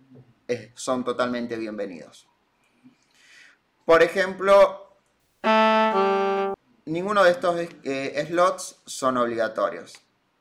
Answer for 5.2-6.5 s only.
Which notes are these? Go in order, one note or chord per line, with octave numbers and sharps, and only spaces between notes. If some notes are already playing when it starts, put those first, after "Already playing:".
A3
G3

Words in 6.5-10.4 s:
ninguno de estos slots son obligatorios.